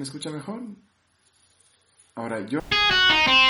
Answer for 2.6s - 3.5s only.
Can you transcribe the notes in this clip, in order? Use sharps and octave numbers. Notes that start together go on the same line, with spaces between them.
G#4
F#4
D#4
C4